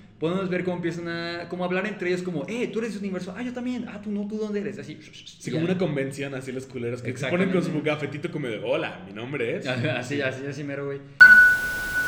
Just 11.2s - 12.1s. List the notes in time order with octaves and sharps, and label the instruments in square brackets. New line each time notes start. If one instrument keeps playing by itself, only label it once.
[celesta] F#6